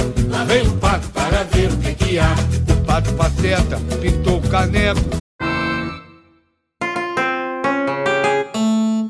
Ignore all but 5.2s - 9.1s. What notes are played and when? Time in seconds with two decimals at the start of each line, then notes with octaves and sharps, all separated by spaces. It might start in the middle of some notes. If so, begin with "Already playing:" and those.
5.40 F#1 E2 A#3 E4 C5 D6 E6 C#7
6.81 F4
6.96 F4
7.17 C4
7.64 C#4
7.87 C#3
8.06 G4
8.24 G#4
8.54 A3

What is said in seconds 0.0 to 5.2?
Lá vem o pato para ver o que que há. O pato pateta pintou o caneco,